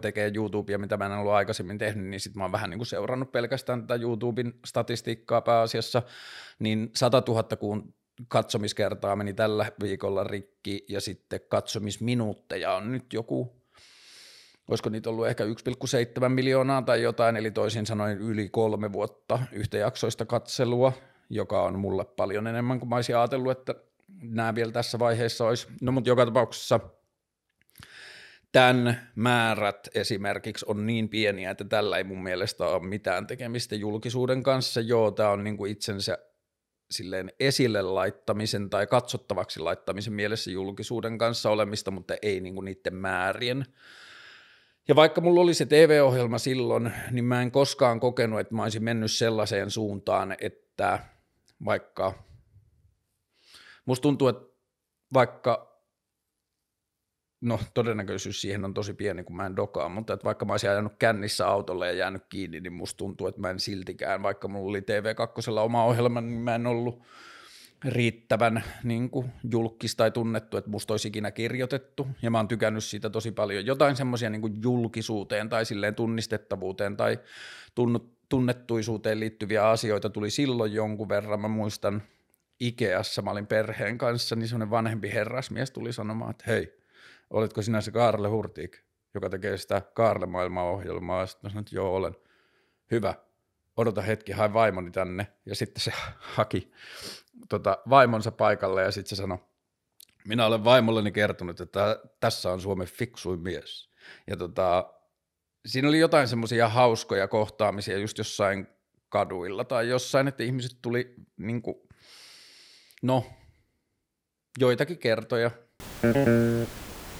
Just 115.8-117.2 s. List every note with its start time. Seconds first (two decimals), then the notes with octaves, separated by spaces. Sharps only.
116.04 A#2
116.15 C#3
116.26 A#2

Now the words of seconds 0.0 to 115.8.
tekemään YouTubea, mitä mä en ollut aikaisemmin tehnyt, niin sitten mä oon vähän niin kuin seurannut pelkästään tätä YouTuben statistiikkaa pääasiassa, niin 100 000 kuun katsomiskertaa meni tällä viikolla rikki ja sitten katsomisminuutteja on nyt joku, olisiko niitä ollut ehkä 1,7 miljoonaa tai jotain, eli toisin sanoen yli kolme vuotta yhtäjaksoista katselua, joka on mulle paljon enemmän kuin mä olisin ajatellut, että nämä vielä tässä vaiheessa olisi. No mutta joka tapauksessa tämän määrät esimerkiksi on niin pieniä, että tällä ei mun mielestä ole mitään tekemistä julkisuuden kanssa. Joo, tämä on niin kuin itsensä silleen esille laittamisen tai katsottavaksi laittamisen mielessä julkisuuden kanssa olemista, mutta ei niin kuin niiden määrien. Ja vaikka mulla oli se TV-ohjelma silloin, niin mä en koskaan kokenut, että mä olisin mennyt sellaiseen suuntaan, että vaikka musta tuntuu, että vaikka no todennäköisyys siihen on tosi pieni, kun mä en dokaa, mutta että vaikka mä olisin ajanut kännissä autolle ja jäänyt kiinni, niin musta tuntuu, että mä en siltikään, vaikka mulla oli TV2 oma ohjelma, niin mä en ollut riittävän niin kuin, julkis tai tunnettu, että musta olisi ikinä kirjoitettu, ja mä oon tykännyt siitä tosi paljon. Jotain semmoisia niin julkisuuteen tai silleen tunnistettavuuteen tai tunnettuisuuteen liittyviä asioita tuli silloin jonkun verran. Mä muistan Ikeassa, mä olin perheen kanssa, niin semmoinen vanhempi herrasmies tuli sanomaan, että hei, oletko sinä se Kaarle Hurtik, joka tekee sitä Kaarle maailmaa Sitten mä sanoin, että joo, olen. Hyvä. Odota hetki, hain vaimoni tänne. Ja sitten se haki tota, vaimonsa paikalle ja sitten se sanoi, minä olen vaimolleni kertonut, että tässä on Suomen fiksuin mies. Ja tota, siinä oli jotain semmoisia hauskoja kohtaamisia just jossain kaduilla tai jossain, että ihmiset tuli niin kuin, no, joitakin kertoja